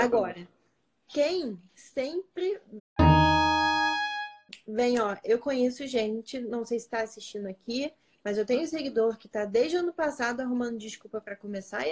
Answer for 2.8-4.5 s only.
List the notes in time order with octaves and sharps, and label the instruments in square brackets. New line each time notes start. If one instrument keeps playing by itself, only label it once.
[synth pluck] E2 D3 D#3 [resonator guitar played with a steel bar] D#4 [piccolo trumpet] G#5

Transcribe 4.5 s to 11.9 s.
vem, ó, eu conheço gente, não sei se está assistindo aqui, mas eu tenho seguidor que está desde o ano passado arrumando desculpa para começar e